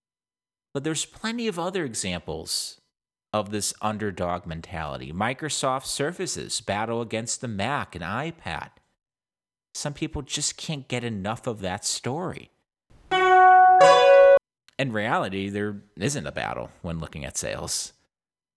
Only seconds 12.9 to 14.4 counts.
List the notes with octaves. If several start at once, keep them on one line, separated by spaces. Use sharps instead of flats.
F#4
B4 C#5